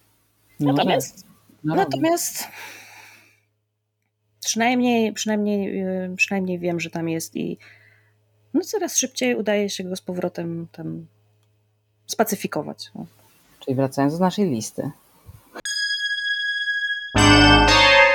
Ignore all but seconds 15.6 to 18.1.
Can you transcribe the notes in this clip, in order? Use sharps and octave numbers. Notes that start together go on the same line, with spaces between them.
G#6
G#1 G#2 D4 F#5 G6 E7
C5 C#5 A5 A#5 C6 D#6